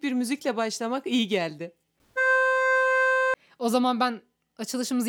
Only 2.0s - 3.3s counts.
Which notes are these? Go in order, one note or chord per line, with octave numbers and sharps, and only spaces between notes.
C5